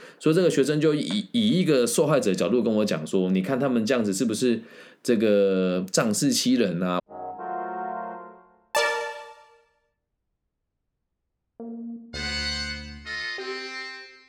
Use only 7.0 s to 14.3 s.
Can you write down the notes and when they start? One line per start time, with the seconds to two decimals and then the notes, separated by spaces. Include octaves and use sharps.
7.09 F#2 D#3 F#3 G#3
7.39 F#3 A3 F4 F#4 A#4 C5
8.75 A#4 D5 A5
11.60 A#3
12.13 D2 B3 C5 F#5
13.05 F4 A4 D#5
13.38 C4 G4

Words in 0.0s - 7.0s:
所以这个学生就以以一个受害者角度跟我讲说：你看他们这样子是不是这个仗势欺人啊？